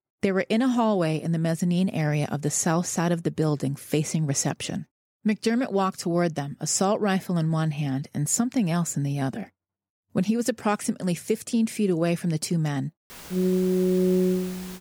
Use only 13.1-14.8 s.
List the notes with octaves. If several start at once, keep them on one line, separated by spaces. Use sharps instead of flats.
F#3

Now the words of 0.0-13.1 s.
They were in a hallway in the mezzanine area of the south side of the building facing reception. McDermott walked toward them, assault rifle in one hand and something else in the other. When he was approximately 15 feet away from the two men,